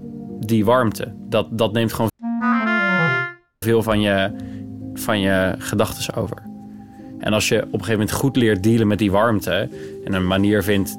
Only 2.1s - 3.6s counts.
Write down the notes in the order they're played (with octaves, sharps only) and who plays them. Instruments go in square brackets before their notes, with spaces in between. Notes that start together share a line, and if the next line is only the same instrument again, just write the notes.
[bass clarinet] A#3
[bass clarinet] A#3 [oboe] B3
[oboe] C4
[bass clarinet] A3
[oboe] F4
[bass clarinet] G3
F#3
E3
C3